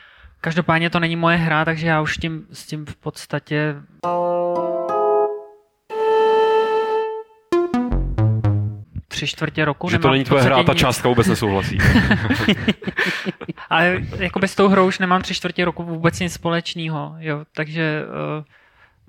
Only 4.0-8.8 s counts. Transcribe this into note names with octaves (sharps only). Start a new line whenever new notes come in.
F3
E4
G#4
A4
F4
B3
F#1
A2
G#2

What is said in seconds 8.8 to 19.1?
tři čtvrtě roku Že to není tvoje hra a podstatě ta nic. částka vůbec nesouhlasí. Ale jakoby s tou hrou už nemám tři čtvrtě roku vůbec nic společného, jo, takže uh,